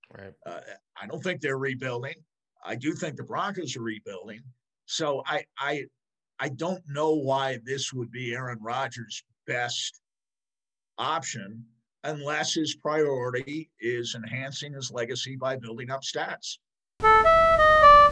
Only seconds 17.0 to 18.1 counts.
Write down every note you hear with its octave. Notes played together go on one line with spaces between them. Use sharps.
A4
E5
D#5
D5